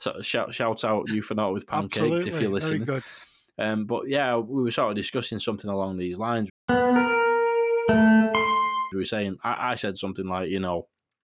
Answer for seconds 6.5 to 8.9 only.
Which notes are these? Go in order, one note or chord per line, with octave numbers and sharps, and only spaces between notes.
B3
A#4
A3
C6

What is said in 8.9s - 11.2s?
We were saying, I, I said something like, you know,